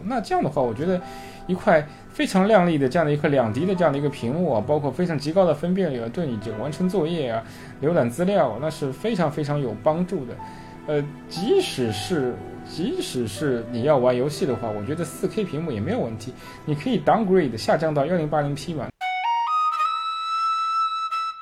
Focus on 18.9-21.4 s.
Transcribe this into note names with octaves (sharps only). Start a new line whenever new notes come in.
F#5
A#5
D#6
E6
D#6
E6
E6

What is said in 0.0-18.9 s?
那这样的话，我觉得 一块非常亮丽的这样的一块两 D 的这样的一个屏幕啊，包括非常极高的分辨率啊，对你这个完成作业啊、浏览资料，那是非常非常有帮助的。呃，即使是 即使是你要玩游戏的话，我觉得 4K 屏幕也没有问题。你可以 downgrade 下降到 1080P 嘛？